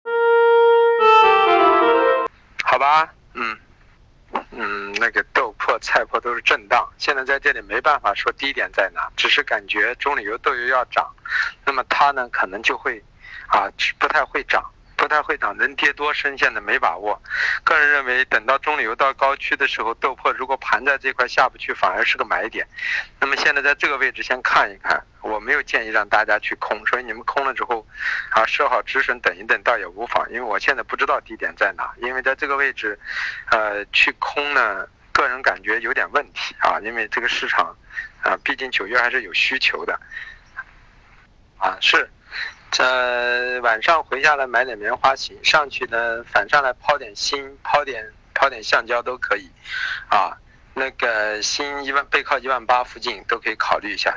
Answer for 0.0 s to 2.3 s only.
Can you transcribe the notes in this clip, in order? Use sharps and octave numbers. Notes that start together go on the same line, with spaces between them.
A#4
A4
G4
F4
E4
E4
A#4
C5